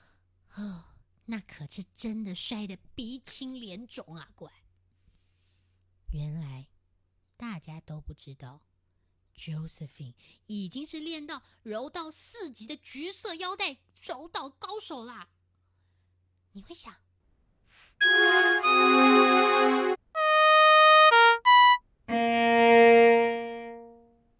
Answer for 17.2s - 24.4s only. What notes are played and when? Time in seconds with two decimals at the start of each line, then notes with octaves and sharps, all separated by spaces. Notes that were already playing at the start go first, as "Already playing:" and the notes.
18.01 F4 F#4 G#4 G#6
18.63 C4 F#4 G#4 D#6
20.18 D#5
21.11 A#4
21.46 B5
22.09 A#3 A#4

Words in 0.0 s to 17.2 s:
哦，那可是真的摔得鼻青脸肿啊！怪，原来大家都不知道。Josephine 已经是练到柔道四级的橘色腰带柔道高手啦。你会想